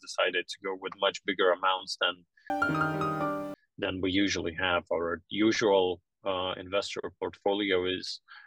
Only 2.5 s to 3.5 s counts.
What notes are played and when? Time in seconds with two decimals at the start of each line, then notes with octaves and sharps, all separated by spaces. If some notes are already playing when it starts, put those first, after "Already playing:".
Already playing: D4 G5
2.62 F6
2.69 D#3
2.75 D#6
2.81 F6
2.94 G3
3.01 D#6
3.21 D4 D6